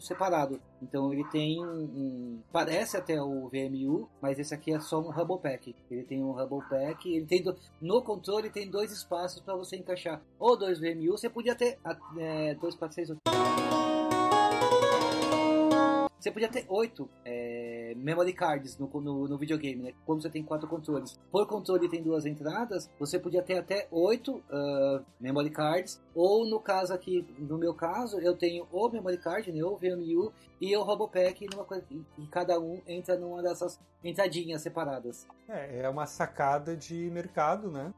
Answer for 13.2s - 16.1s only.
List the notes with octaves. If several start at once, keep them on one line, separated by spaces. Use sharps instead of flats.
E4
D#2 D#3 F#3 B3 F#4
D#4
C#4
D#4
F#4
G#4
A#4
B4
B4
C#5
D#2 D#3 A#3 B4
A#4
A#4
C#4
D#4
C#4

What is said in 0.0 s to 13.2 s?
separado. Então ele tem um, Parece até o VMU, mas esse aqui é só um Hubble Pack. Ele tem um Hubble Pack. Ele tem do, no controle tem dois espaços para você encaixar. Ou dois VMU, você podia ter. É, dois para seis.